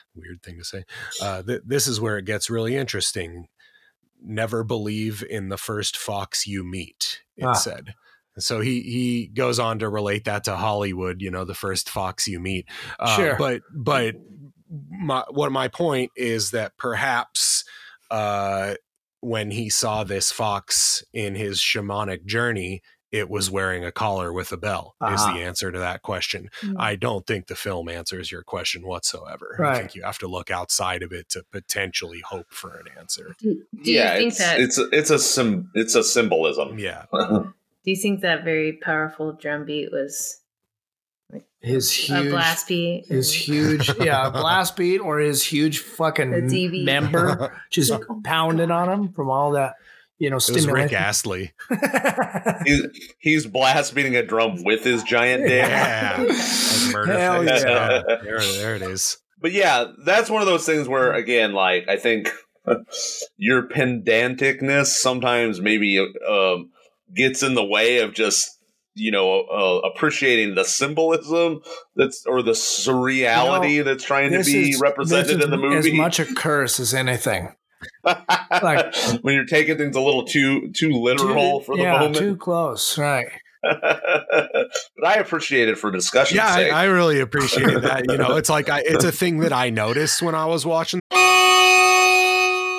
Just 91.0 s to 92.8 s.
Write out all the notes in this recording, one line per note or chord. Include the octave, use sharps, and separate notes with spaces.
F#4 D#6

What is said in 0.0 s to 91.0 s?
Weird thing to say. Uh, th- this is where it gets really interesting. Never believe in the first fox you meet, it Ah. said. And so he he goes on to relate that to Hollywood, you know, the first fox you meet. Uh, Sure. But but my what my point is that perhaps uh, when he saw this fox in his shamanic journey, it was wearing a collar with a bell. Is Ah. the answer to that question? I don't think the film answers your question whatsoever. I Right. think you have to look outside of it to potentially hope for an answer. Do, do yeah, you think it's, that? it's it's a sim, it's a symbolism. Yeah. do you think that very powerful drum beat was his huge a blast beat? his huge yeah blast beat or his huge fucking DV. member just pounding on him from all that you know It was Rick. Astley. he's, he's blast beating a drum with his giant dick. Yeah. Hell face. yeah. There, there it is. But yeah, that's one of those things where, again, like I think your pedanticness sometimes maybe um, gets in the way of just you know uh, appreciating the symbolism that's or the surreality You know, that's trying to be is- represented in the movie. as much a curse as anything like- when you're taking things a little too too literal Too- for the yeah, moment. too close right but I appreciate it for discussion. Yeah, sake. I, I really appreciate that. You know, it's like I, it's a thing that I noticed when I was watching